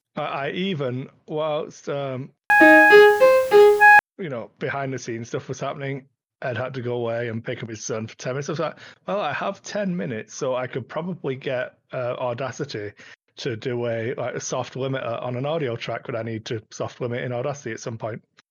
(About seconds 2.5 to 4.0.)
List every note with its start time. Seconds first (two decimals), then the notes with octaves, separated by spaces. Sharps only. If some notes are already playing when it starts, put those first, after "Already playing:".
Already playing: G#5
2.60 D#4
2.90 G#4
3.21 C5
3.51 G#4
3.81 G#5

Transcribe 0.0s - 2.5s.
I, I even, whilst, um,